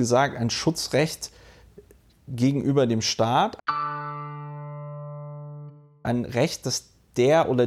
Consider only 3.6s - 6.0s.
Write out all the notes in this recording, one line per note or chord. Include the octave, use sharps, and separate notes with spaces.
D3 A5 D6 E6 F#6